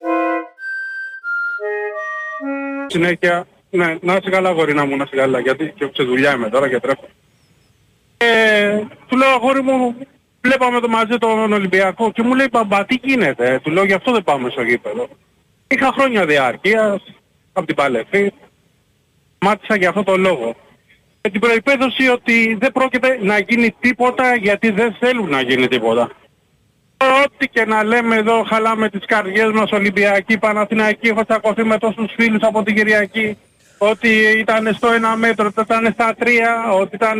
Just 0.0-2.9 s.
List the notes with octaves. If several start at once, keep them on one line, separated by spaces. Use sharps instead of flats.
E4 B4 C5 F5
G6
F6
G#4 D#5
D#5 D6
C#4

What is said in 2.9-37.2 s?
συνέχεια. Ναι, να είσαι καλά γορίνα μου, να είσαι καλά, γιατί και σε δουλειά είμαι τώρα και τρέχω. Ε, του λέω αγόρι μου, βλέπαμε το μαζί τον Ολυμπιακό και μου λέει μπαμπά τι γίνεται, Ε, του λέω γι' αυτό δεν πάμε στο γήπεδο. Είχα χρόνια διάρκειας, από την Παλαιφή, μάτισα για αυτό το λόγο. Με την προϋπέθεση ότι δεν πρόκειται να γίνει τίποτα γιατί δεν θέλουν να γίνει τίποτα. Ό,τι και να λέμε εδώ χαλάμε τις καρδιές μας Ολυμπιακή, Παναθηναϊκή, έχω τσακωθεί με τόσους φίλους από την Κυριακή ότι ήταν στο ένα μέτρο, ότι ήταν στα τρία, ότι ήταν...